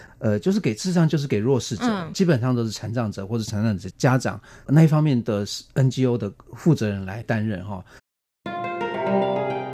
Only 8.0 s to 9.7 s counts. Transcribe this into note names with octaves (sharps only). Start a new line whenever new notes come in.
F4
C5
A#4
C3
G3
F5
G#4
G5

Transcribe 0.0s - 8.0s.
嗯、呃，就是给，事实上就是给弱势者，嗯、基本上都是残障者或者残障者家长那一方面的 NGO 的负责人来担任哈。